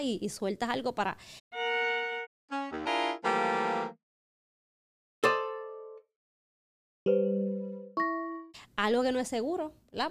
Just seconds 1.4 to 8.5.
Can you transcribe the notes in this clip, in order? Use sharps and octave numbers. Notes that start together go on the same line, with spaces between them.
A#4 F#5
C#4
D#2
D4 E4 F4 G#4 A#4
E3 F3 G3 A3 A#3
A4 C5 D5 D#5
G3 G4 B4 C5
E4 C#6 A#6